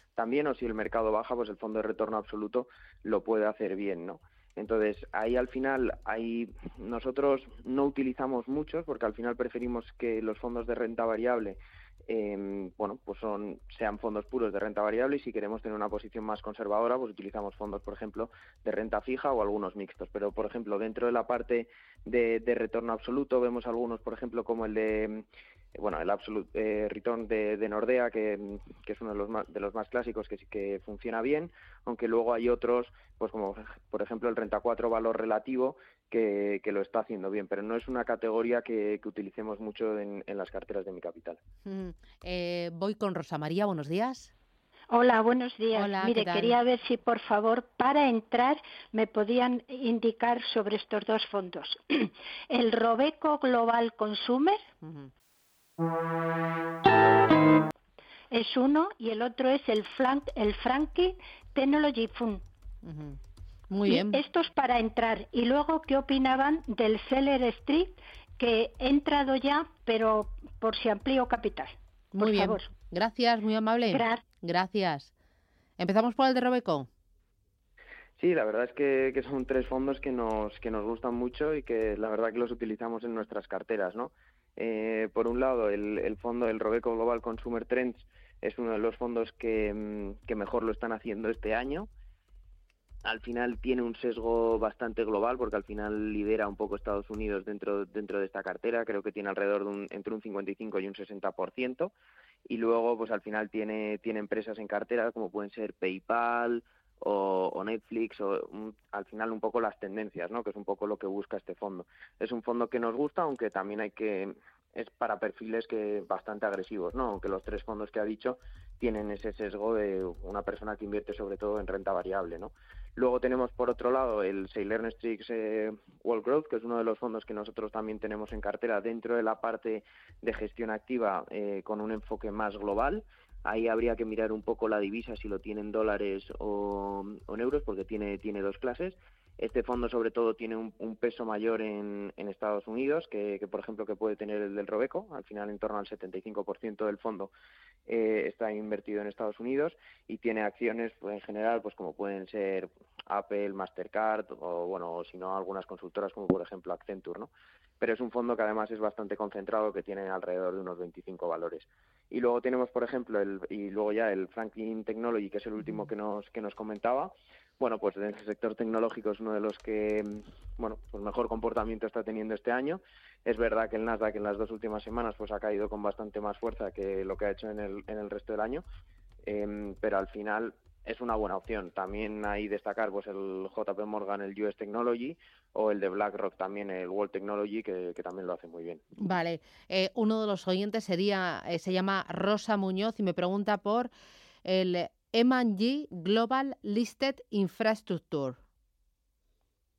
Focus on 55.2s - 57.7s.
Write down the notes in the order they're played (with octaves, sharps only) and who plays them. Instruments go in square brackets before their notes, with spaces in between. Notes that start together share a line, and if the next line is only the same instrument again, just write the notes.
[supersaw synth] E3
E3
[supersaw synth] A2 E4 [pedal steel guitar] G4 A#4 A5
[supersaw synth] D#3 [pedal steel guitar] D#4 B4 C5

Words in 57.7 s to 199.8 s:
es uno y el otro es el, Frank, el Frankie Technology Fund. Muy bien. estos para entrar. Y luego, ¿qué opinaban del Seller Street? Que he entrado ya, pero por si amplío capital. Muy bien. Gracias, muy amable. Gracias. Empezamos por el de Robeco. Sí, la verdad es que, son tres fondos que nos, que nos gustan mucho y que la verdad que los utilizamos en nuestras carteras, ¿no? Eh, por un lado, el, fondo, el Robeco Global Consumer Trends, es uno de los fondos que, mm, que, mejor lo están haciendo este año. Al final tiene un sesgo bastante global porque al final lidera un poco Estados Unidos dentro, dentro de esta cartera. Creo que tiene alrededor de un, entre un 55 y un 60%. Y luego, pues al final tiene, tiene empresas en cartera como pueden ser PayPal, o, Netflix o al final un poco las tendencias, ¿no? Que es un poco lo que busca este fondo. Es un fondo que nos gusta, aunque también hay que es para perfiles que bastante agresivos, ¿no? Aunque los tres fondos que ha dicho tienen ese sesgo de una persona que invierte sobre todo en renta variable, ¿no? Luego tenemos por otro lado el Sailor Strix eh, World Growth, que es uno de los fondos que nosotros también tenemos en cartera dentro de la parte de gestión activa eh, con un enfoque más global Ahí habría que mirar un poco la divisa, si lo tienen dólares o, en euros, porque tiene, tiene dos clases. Este fondo, sobre todo, tiene un, peso mayor en, Estados Unidos que, por ejemplo, que puede tener el del Robeco. Al final, en torno al 75% del fondo eh, está invertido en Estados Unidos y tiene acciones, pues, en general, pues como pueden ser Apple, Mastercard o, bueno, si no, algunas consultoras como, por ejemplo, Accenture, ¿no? Pero es un fondo que además es bastante concentrado, que tiene alrededor de unos 25 valores. Y luego tenemos, por ejemplo, el, y luego ya el Franklin Technology, que es el último que nos, que nos comentaba. Bueno, pues el sector tecnológico es uno de los que, bueno, pues mejor comportamiento está teniendo este año. Es verdad que el Nasdaq en las dos últimas semanas pues ha caído con bastante más fuerza que lo que ha hecho en el, en el resto del año. Em, pero al final es una buena opción. También hay destacar pues el JP Morgan, el US Technology o el de BlackRock también, el World Technology, que, también lo hace muy bien. Vale, eh, uno de los oyentes sería eh, se llama Rosa Muñoz y me pregunta por el M&G Global Listed Infrastructure.